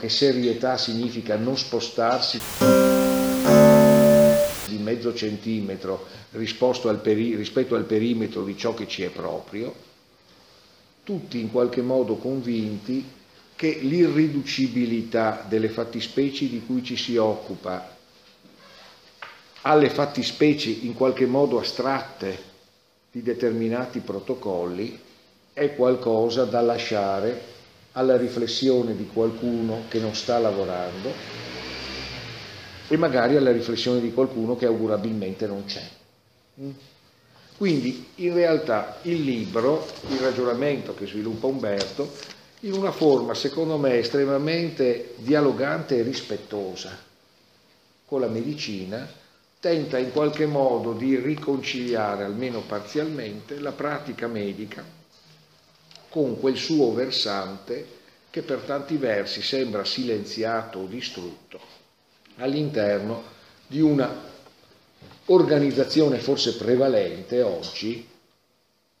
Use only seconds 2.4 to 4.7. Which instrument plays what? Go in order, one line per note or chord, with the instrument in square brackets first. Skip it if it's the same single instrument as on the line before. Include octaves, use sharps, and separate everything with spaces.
[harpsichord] G3 [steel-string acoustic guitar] C4
[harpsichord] D2 A3 [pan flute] D5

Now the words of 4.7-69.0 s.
di mezzo centimetro rispetto al perimetro di ciò che ci è proprio, tutti in qualche modo convinti che l'irriducibilità delle fattispecie di cui ci si occupa alle fattispecie in qualche modo astratte di determinati protocolli è qualcosa da lasciare alla riflessione di qualcuno che non sta lavorando e magari alla riflessione di qualcuno che augurabilmente non c'è. Mm? Quindi in realtà il libro, il ragionamento che sviluppa Umberto, in una forma, secondo me, estremamente dialogante e rispettosa con la medicina, tenta in qualche modo di riconciliare, almeno parzialmente, la pratica medica con quel suo versante che per tanti versi sembra silenziato o distrutto all'interno di una organizzazione forse prevalente oggi